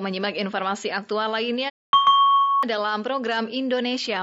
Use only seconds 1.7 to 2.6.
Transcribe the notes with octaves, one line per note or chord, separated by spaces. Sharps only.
C#6
C#6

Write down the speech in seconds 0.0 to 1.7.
menyimak informasi aktual lainnya